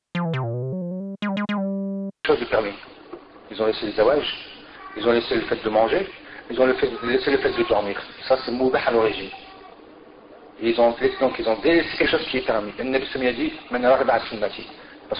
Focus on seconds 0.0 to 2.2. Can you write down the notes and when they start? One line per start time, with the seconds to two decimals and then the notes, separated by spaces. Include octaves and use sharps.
0.15 F3
0.25 E3
0.34 C3
0.44 A#2
0.54 B2
0.62 C3
0.72 F#3
0.82 F3
0.91 F#3
1.00 G3
1.22 G#3
1.29 G3
1.37 G#3
1.49 G#3
1.58 G3